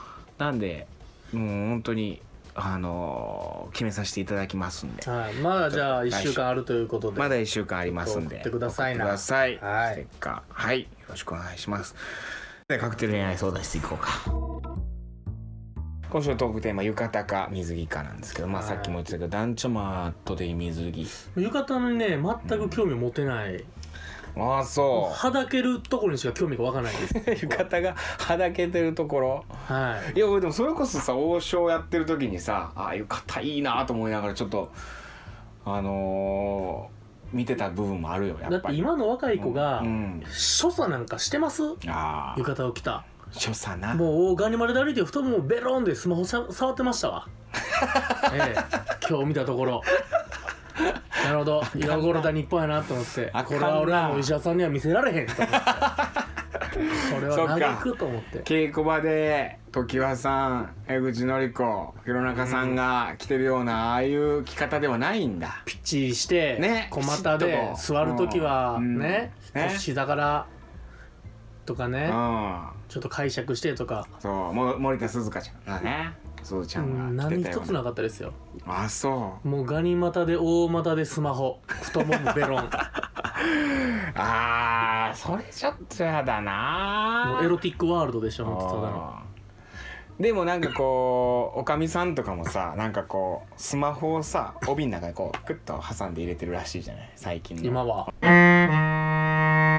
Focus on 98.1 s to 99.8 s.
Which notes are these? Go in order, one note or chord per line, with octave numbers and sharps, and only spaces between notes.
F3
D#3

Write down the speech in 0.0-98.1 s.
なんで、もう本当に、あのー決めさせていただきますんで。はいまだじゃあ1週間あるということでまだ1週間ありますんで。送ってくださいな送ってください。はいステッカー。はい。よろしくお願いします。で、カクテル恋愛相談していこうか。今週のトークテーマ、浴衣か水着かなんですけど、まあはいさっきも言ってたけど、ダンチョマートで水着。浴衣にね全く興味持てない、ああ、そはだけるところにしか興味が湧かないですう。浴衣がはだけてるところ。はいいや、俺でもそれこそさ、王将やってる時にさ、ああ、浴衣いいなと思いながら、ちょっと、あのー、見てた部分もあるよ、やっぱり。だって今の若い子が、うん。所作なんかしてます？ああ、浴衣を着た所作な。もうガニ丸で歩いて太ももベロンでスマホさ触ってましたわええ今日見たところなるほど。今頃だ日本やなと思って。あこれは俺はもう石田さんには見せられへんと思って。これはそっか嘆くと思って。稽古場で、常盤さん江口のり子弘中さんが着てるようなああいう着方ではないんだ。ピッチリして、ね。小股で座るときはうん。ね、ね。腰膝からとかね、うん。ちょっと解釈してとか、そう。も森田鈴香ちゃんがね鈴ちゃうん何一つなかったですよ。あそう。もうガニ股で大股でスマホ。太ももベロン。もあーそれちょっとやだなうエロティックワールドでしょほんとただのでもなんかこうおかみさんとかもさなんかこうスマホをさ帯の中にこうクッと挟んで入れてるらしいじゃない？最近の今は。